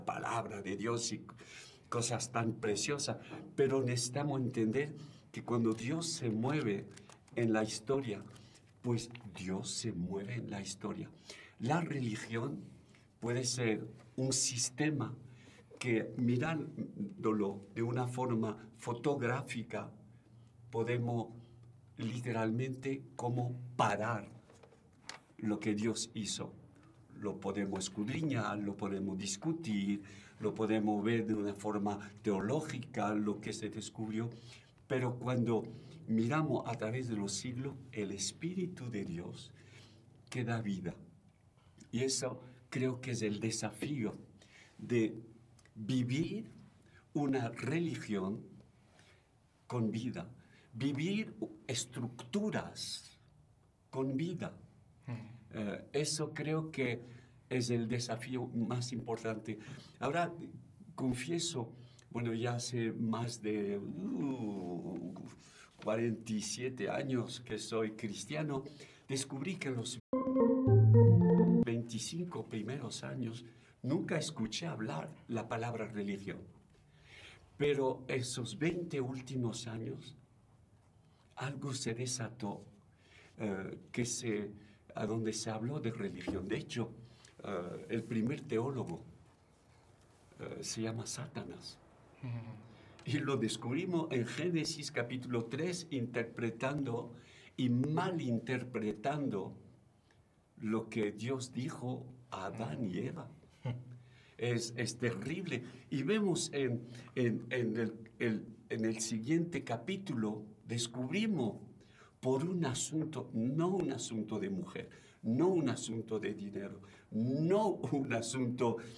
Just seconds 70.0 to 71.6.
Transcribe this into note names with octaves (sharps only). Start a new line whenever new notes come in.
C4 C5
C4
C5
A#3 A#4
A2 G4
A#3 A#4
F3
A4
A#4
A3 A4
A#3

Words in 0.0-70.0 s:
palabra de Dios y cosas tan preciosas. Pero necesitamos entender que cuando Dios se mueve en la historia, pues Dios se mueve en la historia. La religión puede ser un sistema que mirándolo de una forma fotográfica, podemos literalmente como parar lo que Dios hizo. Lo podemos escudriñar, lo podemos discutir, lo podemos ver de una forma teológica, lo que se descubrió, pero cuando miramos a través de los siglos, el Espíritu de Dios que da vida. Y eso creo que es el desafío de vivir una religión con vida, vivir estructuras con vida. Eh, eso creo que es el desafío más importante. Ahora, confieso, bueno, ya hace más de 47 uh, años que soy cristiano, descubrí que en los